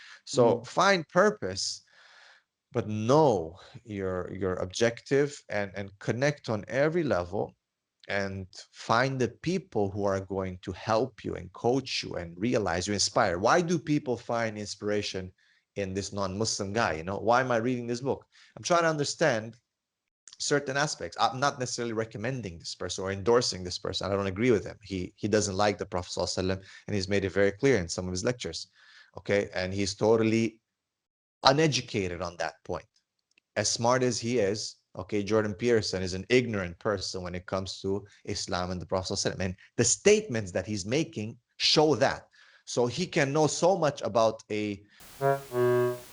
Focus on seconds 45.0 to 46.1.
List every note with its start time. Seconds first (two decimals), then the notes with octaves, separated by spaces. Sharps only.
45.21 C#3
45.51 B2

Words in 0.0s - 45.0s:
so mm. find purpose but know your your objective and and connect on every level and find the people who are going to help you and coach you and realize you inspire why do people find inspiration in this non-muslim guy you know why am i reading this book i'm trying to understand certain aspects. I'm not necessarily recommending this person or endorsing this person. I don't agree with him. He he doesn't like the Prophet ﷺ, and he's made it very clear in some of his lectures. Okay, and he's totally uneducated on that point. As smart as he is, okay, Jordan Peterson is an ignorant person when it comes to Islam and the Prophet. And the statements that he's making show that. So he can know so much about a